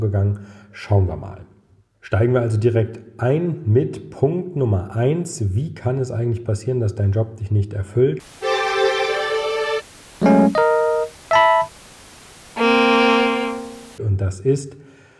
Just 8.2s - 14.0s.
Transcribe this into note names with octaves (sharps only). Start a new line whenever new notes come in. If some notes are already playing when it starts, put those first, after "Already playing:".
G4 A4 C5 G5 A5 D6
A4 D5
F#3 G#3 A3 C#4
A#4 D#5
E5 A5 B5
A#3 C4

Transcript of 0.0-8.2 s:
gegangen. Schauen wir mal. Steigen wir also direkt ein mit Punkt Nummer eins. Wie kann es eigentlich passieren, dass dein Job dich nicht erfüllt?